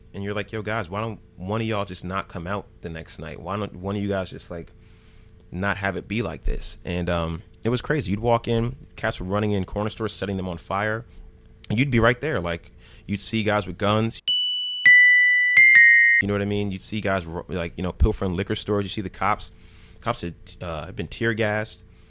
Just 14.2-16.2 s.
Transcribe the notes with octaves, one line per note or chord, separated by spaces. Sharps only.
F#7
B6
C7
A#6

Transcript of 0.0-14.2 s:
And you're like, "Yo, guys, why don't one of y'all just not come out the next night? Why don't one of you guys just like not have it be like this. And um, it was crazy. You'd walk in, cats were running in corner stores, setting them on fire, and you'd be right there. Like you'd see guys with guns.